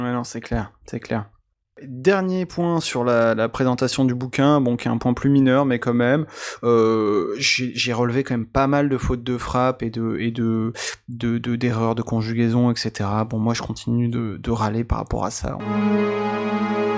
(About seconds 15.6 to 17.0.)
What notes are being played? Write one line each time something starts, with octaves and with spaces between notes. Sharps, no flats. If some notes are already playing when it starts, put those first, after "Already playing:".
Already playing: A2 G#3 G#4